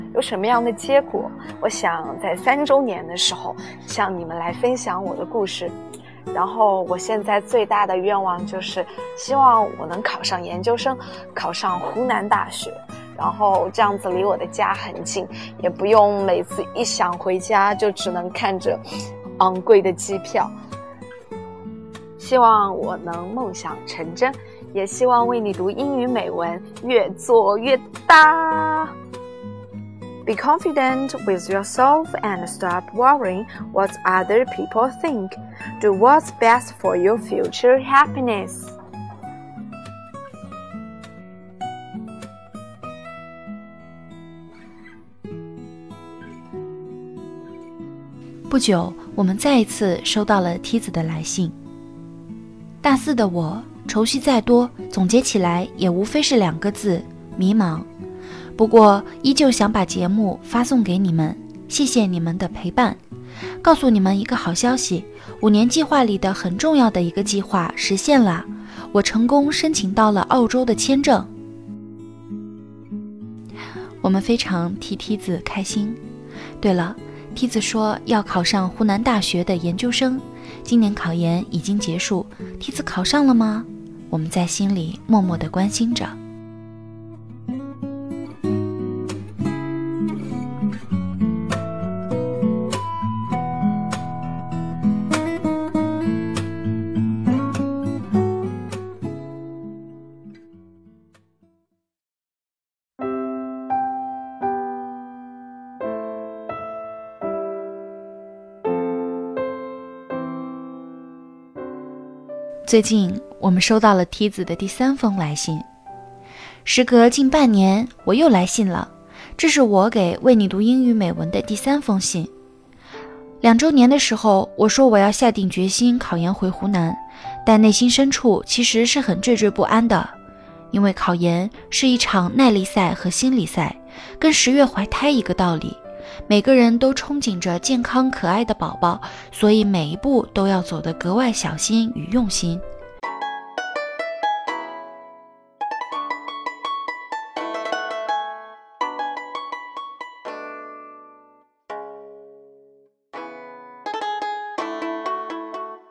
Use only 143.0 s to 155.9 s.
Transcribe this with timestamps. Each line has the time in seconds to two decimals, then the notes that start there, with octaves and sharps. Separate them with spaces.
143.03 F#3 A3 C#4 B5
143.21 G#5
143.58 F#5
143.76 D5
143.99 E5
144.23 G#5
144.47 C#3 F#3 B3 E4 B5
145.61 G#5
145.71 A5
145.81 B5
145.92 D3 A3 D4 C#6
146.10 B5
146.28 C#6
146.46 B5
146.65 C#6
146.88 B5
147.12 A5
147.36 B2 A3 E4 F#5
147.54 E5
147.65 E5
147.72 F#5
147.90 E5
148.08 G#5
148.81 B2 F#3 B3 D4 B5
148.99 G#5
149.17 B5
149.35 C#6
149.52 B5
149.77 C#6
150.01 B5
150.25 B2 A3 D4
151.70 C#3 G#3
153.13 C#3 E3 B3 E4
153.86 G#4
153.94 A4
154.01 G#4
154.22 G#4
154.58 D3 A3 E4 F#4
154.82 E4
155.06 F#4
155.30 E4
155.54 F#4